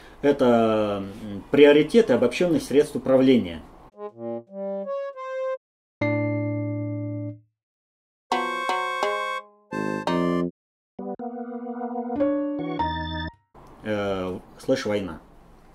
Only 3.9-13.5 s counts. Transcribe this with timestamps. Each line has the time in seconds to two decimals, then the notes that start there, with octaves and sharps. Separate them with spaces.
3.95 G#3
4.11 A#2
4.49 G3
4.86 C#5
5.15 C5
6.01 A2 D4 D5 C7
8.32 F3 F#3 B3 C5 C#6
8.69 F#3
9.03 G#3
9.72 G#1 C5 A5
10.07 F2 D#4 D5 C6
10.99 G3 B3
11.19 A#3 B3
12.16 D4 C#5
12.59 E3 F#4 C#6
12.79 E2 D#4 A#5 A6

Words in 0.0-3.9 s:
Это приоритеты обобщенных средств управления.